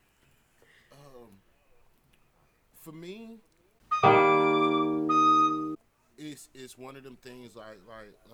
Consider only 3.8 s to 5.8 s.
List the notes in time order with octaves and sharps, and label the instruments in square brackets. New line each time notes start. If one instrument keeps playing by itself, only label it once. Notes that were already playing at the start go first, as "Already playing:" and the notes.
[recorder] D#6
[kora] D#3 G3 A#3 [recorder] D6
[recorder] D#6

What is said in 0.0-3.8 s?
for me,